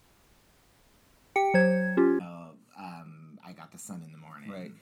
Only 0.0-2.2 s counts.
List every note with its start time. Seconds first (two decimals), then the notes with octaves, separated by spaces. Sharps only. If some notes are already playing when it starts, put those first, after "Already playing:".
1.36 G4 G5 C#7
1.54 F#3 C5 G#6
1.97 C#4 F4 G4